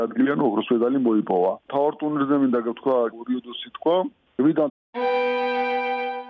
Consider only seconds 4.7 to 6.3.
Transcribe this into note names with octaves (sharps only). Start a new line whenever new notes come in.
B3 G5